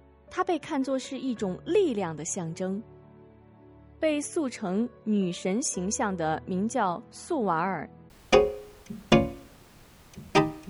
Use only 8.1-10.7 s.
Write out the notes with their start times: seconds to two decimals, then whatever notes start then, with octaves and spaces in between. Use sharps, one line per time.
8.33 C4 F#4 G#4 B4 C#5
9.12 C#4 F4 B4 C#5 D5
10.35 D#4 G4 D#5 A5 B5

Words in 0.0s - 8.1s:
它被看作是一种力量的象征。被塑成女神形象的名叫素瓦尔，